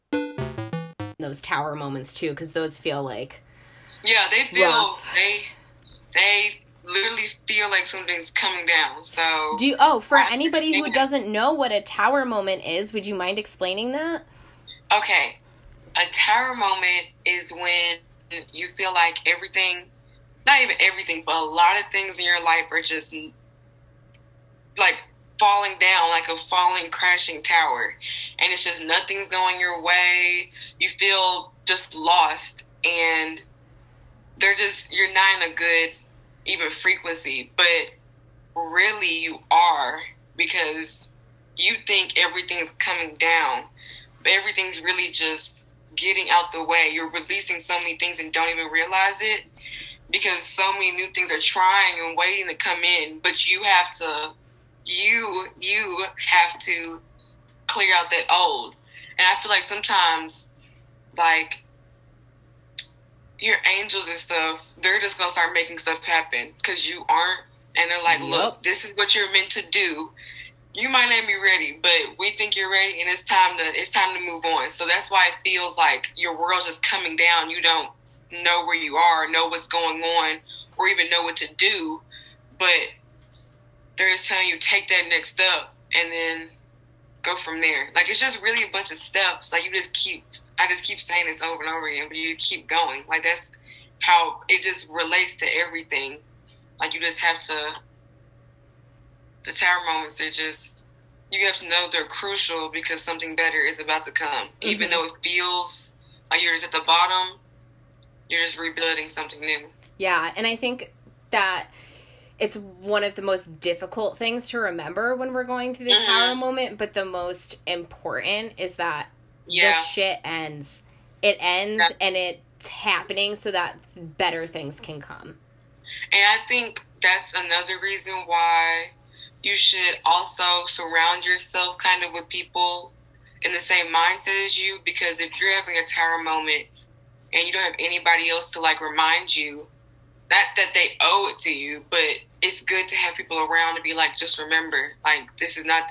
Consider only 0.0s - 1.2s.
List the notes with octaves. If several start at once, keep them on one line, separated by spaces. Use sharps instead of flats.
D4 B4
D2 C3
A2
E3
G#2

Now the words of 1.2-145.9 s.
those tower moments too, because those feel like Yeah, they feel Rough. they they literally feel like something's coming down. So Do you, oh, for I anybody who doesn't know what a tower moment is, would you mind explaining that? okay, a tower moment is when you feel like everything, not even everything, but a lot of things in your life are just like falling down like a falling crashing tower. And it's just nothing's going your way. You feel just lost. And they're just you're not in a good even frequency. But really you are because you think everything's coming down. But everything's really just getting out the way. You're releasing so many things and don't even realize it because so many new things are trying and waiting to come in. But you have to you you have to clear out that old. And i feel like sometimes like your angels and stuff they're just gonna start making stuff happen because you aren't. And they're like look this is what you're meant to do. You might not be ready but we think you're ready and it's time to it's time to move on. So that's why it feels like your world's just coming down. You don't know where you are know what's going on or even know what to do. But they're just telling you take that next step and then go from there. Like it's just really a bunch of steps. Like you just keep I just keep saying this over and over again, but you keep going. Like that's how it just relates to everything. Like you just have to the tower moments are just you have to know they're crucial because something better is about to come. Even Mhm. though it feels like you're just at the bottom, you're just rebuilding something new. Yeah, and I think that it's one of the most difficult things to remember when we're going through the Mhm. tower moment, but the most important is that Yeah. the shit ends. It ends Yeah. and it's happening so that better things can come. And I think that's another reason why you should also surround yourself kind of with people in the same mindset as you. Because if you're having a tower moment and you don't have anybody else to like remind you, not that they owe it to you, but it's good to have people around to be like, just remember, like, this is not